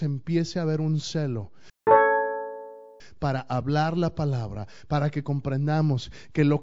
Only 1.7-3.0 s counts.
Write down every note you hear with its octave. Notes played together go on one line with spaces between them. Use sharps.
A4 C#5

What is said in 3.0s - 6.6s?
para hablar la palabra, para que comprendamos que lo